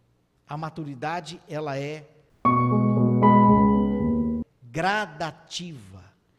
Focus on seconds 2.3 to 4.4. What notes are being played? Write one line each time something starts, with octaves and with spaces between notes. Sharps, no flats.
B2 C#6
G#3
B2
G#3 B5
C#2
B3
D#2